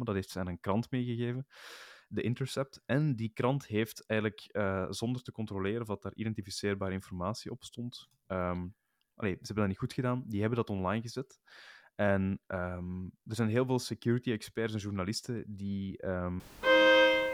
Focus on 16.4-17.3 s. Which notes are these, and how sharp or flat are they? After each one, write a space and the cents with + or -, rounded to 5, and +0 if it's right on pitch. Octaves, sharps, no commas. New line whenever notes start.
D#4 +25 C5 +0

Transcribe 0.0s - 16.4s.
Dat heeft zij aan een krant meegegeven, de Intercept. En die krant heeft eigenlijk, uh, zonder te controleren of daar identificeerbare informatie op stond... Um, ze hebben dat niet goed gedaan. Die hebben dat online gezet. En um, er zijn heel veel security experts en journalisten die